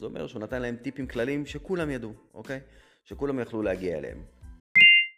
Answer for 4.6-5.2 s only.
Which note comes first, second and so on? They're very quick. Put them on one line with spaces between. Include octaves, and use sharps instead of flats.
C7 D#7 F7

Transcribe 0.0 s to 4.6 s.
זה אומר שהוא נתן להם טיפים כלליים שכולם ידעו, אוקיי? שכולם יכלו להגיע אליהם.